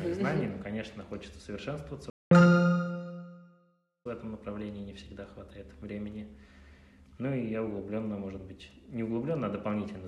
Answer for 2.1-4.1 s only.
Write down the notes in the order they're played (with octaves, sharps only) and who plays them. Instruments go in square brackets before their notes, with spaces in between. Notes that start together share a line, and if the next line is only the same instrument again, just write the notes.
[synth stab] F3 D#6 F6